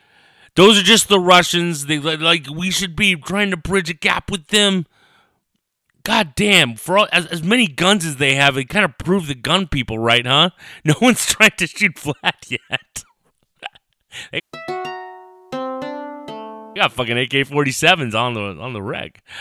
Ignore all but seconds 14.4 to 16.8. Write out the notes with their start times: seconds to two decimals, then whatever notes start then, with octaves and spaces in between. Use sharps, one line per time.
14.53 E5
14.68 F#4
14.85 A#5
15.52 C4
15.82 D4
16.28 A3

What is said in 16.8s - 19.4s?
got fucking AK 47s on the on the reg.